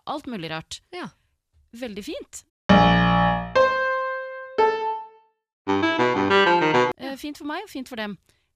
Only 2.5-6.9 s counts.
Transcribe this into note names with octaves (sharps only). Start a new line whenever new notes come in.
A#1
C5
A4
G2
E4
B2
G2
G3
F3
D#3
B2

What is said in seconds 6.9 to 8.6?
Eh, fint for meg, og fint for dem.